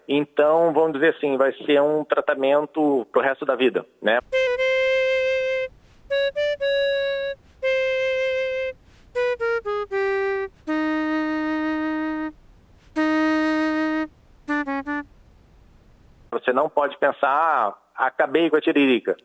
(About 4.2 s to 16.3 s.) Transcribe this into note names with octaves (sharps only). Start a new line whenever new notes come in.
C5
B4
C5
C#5
D5
C#5
C5
B4
A#4
G#4
G4
D#4
D#4
D4
C#4
D4